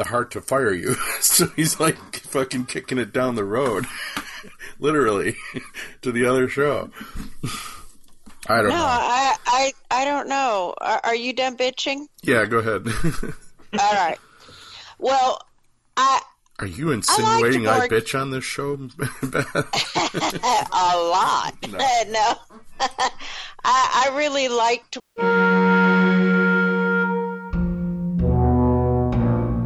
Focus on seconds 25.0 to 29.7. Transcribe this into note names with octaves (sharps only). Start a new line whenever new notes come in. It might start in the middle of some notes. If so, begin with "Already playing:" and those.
F#3 A#4
F3
D#2 B2
A#1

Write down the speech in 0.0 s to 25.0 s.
the heart to fire you. so he's like fucking kicking it down the road, literally, to the other show. I don't No, know. I, I, I don't know. Are, are you done bitching? Yeah, go ahead. All right. Well, I Are you insinuating I, Morg- bitch on this show? A lot. No, I, I really liked